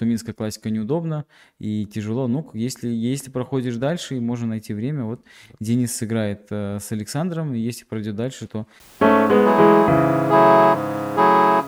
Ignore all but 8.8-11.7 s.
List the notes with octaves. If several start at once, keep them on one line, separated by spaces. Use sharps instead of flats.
G#2 A3 C#4
G#3 B3
F#3 A3 E4 G#4
E3 G#3
G#2 C#3 E3
F#3 A3 E4 G#4
G#2
F#3 A3 E4 G#4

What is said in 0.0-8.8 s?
минская классика неудобна и тяжело. Ну, если, если проходишь дальше, и можно найти время, вот Денис сыграет э, с Александром, и если пройдет дальше, то